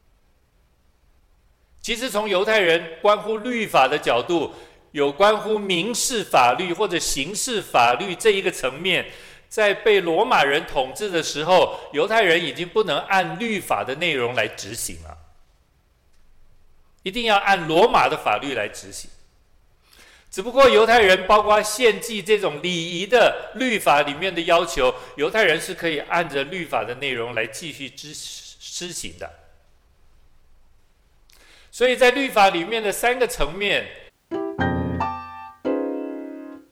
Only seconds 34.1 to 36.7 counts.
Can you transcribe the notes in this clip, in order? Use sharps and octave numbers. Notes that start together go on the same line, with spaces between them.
E4 G4
E1 F2 C#3 G5 G6 A#6
G5 A5 D6
C#4 D#4 F4 G#4 B4 C5